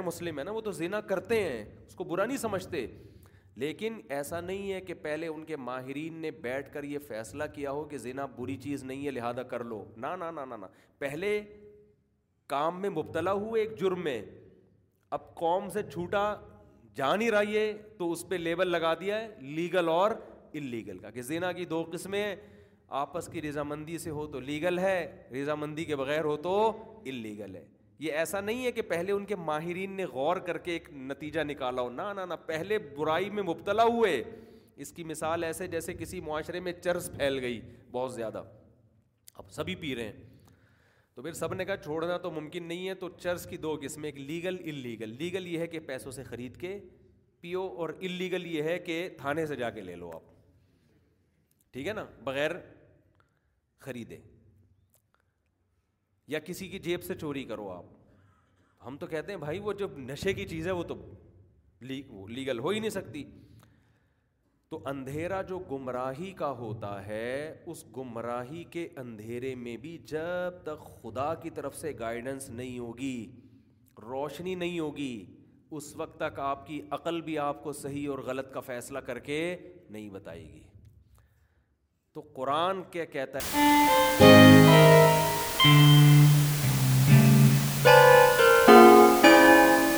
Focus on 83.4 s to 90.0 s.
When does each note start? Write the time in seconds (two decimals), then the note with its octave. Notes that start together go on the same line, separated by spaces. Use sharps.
83.53 D4
83.89 C5
84.20 G#2 D#3 C4 G#4 D#5
84.68 A#4 E5 B5
85.60 D3 C6
86.63 C2
87.08 C#3 G3 A3
87.85 B4 C5 D5 G#5 A5 B5
88.39 A#4 C5
88.68 A#3 C#4 F4 G#4 A#4 F#5
89.24 C#4 E4 C5 D5 G#5 D7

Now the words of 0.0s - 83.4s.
مسلم ہے نا وہ تو زینا کرتے ہیں اس کو برا نہیں سمجھتے لیکن ایسا نہیں ہے کہ پہلے ان کے ماہرین نے بیٹھ کر یہ فیصلہ کیا ہو کہ زینا بری چیز نہیں ہے لہٰذا کر لو نہ پہلے کام میں مبتلا ہوئے ایک جرم میں اب قوم سے چھوٹا جا نہیں رہا یہ تو اس پہ لیبل لگا دیا ہے لیگل اور اللیگل کا کہ زینا کی دو قسمیں آپس کی رضامندی سے ہو تو لیگل ہے رضامندی کے بغیر ہو تو اللیگل ہے یہ ایسا نہیں ہے کہ پہلے ان کے ماہرین نے غور کر کے ایک نتیجہ نکالا ہو نہ نہ پہلے برائی میں مبتلا ہوئے اس کی مثال ایسے جیسے کسی معاشرے میں چرس پھیل گئی بہت زیادہ اب سبھی پی رہے ہیں تو پھر سب نے کہا چھوڑنا تو ممکن نہیں ہے تو چرس کی دو قسمیں ایک لیگل ان لیگل لیگل یہ ہے کہ پیسوں سے خرید کے پیو اور ان لیگل یہ ہے کہ تھانے سے جا کے لے لو آپ ٹھیک ہے نا بغیر خریدے یا کسی کی جیب سے چوری کرو آپ ہم تو کہتے ہیں بھائی وہ جو نشے کی چیز ہے وہ تو لیگل ہو ہی نہیں سکتی تو اندھیرا جو گمراہی کا ہوتا ہے اس گمراہی کے اندھیرے میں بھی جب تک خدا کی طرف سے گائیڈنس نہیں ہوگی روشنی نہیں ہوگی اس وقت تک آپ کی عقل بھی آپ کو صحیح اور غلط کا فیصلہ کر کے نہیں بتائے گی تو قرآن کیا کہتا